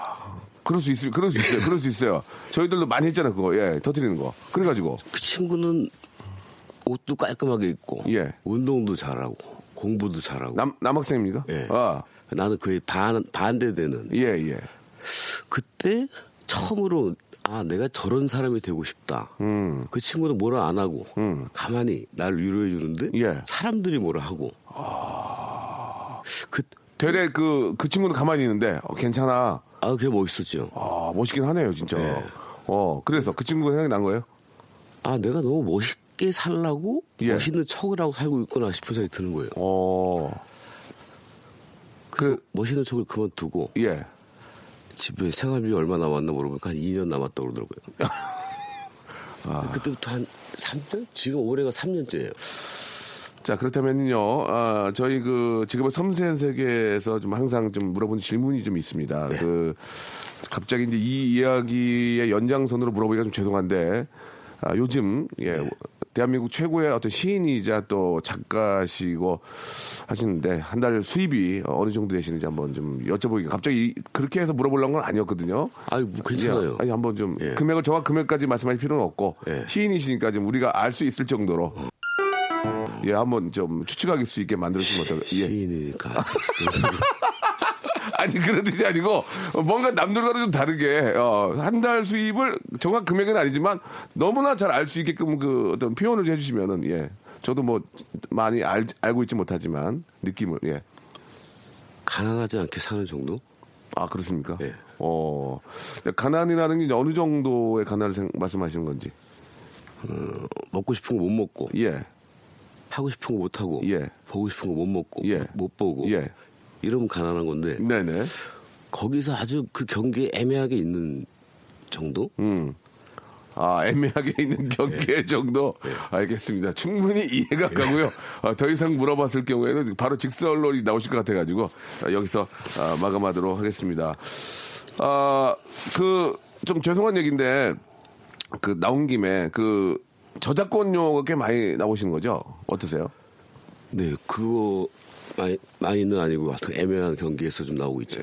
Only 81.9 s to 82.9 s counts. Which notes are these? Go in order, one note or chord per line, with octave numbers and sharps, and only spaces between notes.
F6
G4
F#5
E4
A2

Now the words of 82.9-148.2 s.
예, 한번 좀 추측할 수 있게 만들어주시면 어떨까요? 예. 시인이니까. 아니, 그런 뜻이 아니고, 뭔가 남들과는 좀 다르게, 어, 한 달 수입을 정확 금액은 아니지만, 너무나 잘 알 수 있게끔 그 어떤 표현을 해주시면은, 예. 저도 뭐, 많이 알, 알고 있지 못하지만, 느낌을, 예. 가난하지 않게 사는 정도? 아, 그렇습니까? 예. 어, 가난이라는 게 어느 정도의 가난을 생- 말씀하시는 건지. 먹고 싶은 거 못 먹고, 예. 하고 싶은 거 못 하고, 예. 보고 싶은 거 못 먹고, 예. 못 보고, 예. 이러면 가난한 건데, 네네. 거기서 아주 그 경계에 애매하게 있는 정도? 음. 아, 애매하게 있는 경계 정도? 알겠습니다. 충분히 이해가 가고요. 아, 더 이상 물어봤을 경우에는 바로 직설로 나오실 것 같아가지고, 아, 여기서 아, 마감하도록 하겠습니다. 아, 그, 좀 죄송한 얘기인데, 그, 나온 김에, 그, 저작권료가 꽤 많이 나오시는 거죠? 어떠세요? 네, 그거 많이, 많이는 아니고 애매한 경계에서 좀 나오고 있죠.